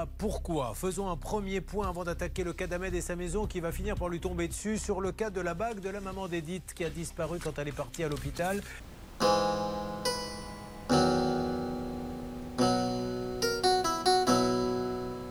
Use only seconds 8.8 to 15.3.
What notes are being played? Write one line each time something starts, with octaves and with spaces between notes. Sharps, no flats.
G#2 E3 G#3
B4
E2 D#3 F#3
B2 F#3
A#4
F#4
E4
F#4
B2 F#3 E4